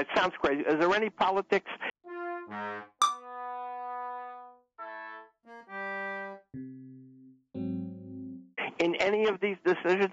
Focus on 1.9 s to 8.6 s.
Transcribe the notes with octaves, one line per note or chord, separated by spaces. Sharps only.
F4
G#2
B3 D6
A3 E4 A4
A#3
G3 G4
C3
G#2 F#3 C4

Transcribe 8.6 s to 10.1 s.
in any of these decisions?